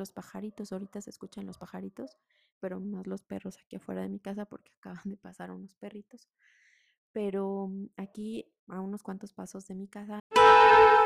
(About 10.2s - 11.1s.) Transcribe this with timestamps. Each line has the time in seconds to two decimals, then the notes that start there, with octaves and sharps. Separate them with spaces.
10.36 A4 B4 G#5 A#5 E6 G6